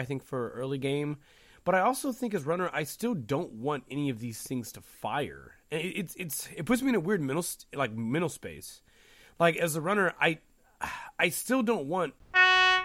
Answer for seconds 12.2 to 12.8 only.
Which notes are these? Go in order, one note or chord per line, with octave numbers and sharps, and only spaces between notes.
F#4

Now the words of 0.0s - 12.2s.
think for early game, but I also think as runner, I still don't want any of these things to fire. And it, it's it's it puts me in a weird mental like mental space. Like as a runner, I I still don't want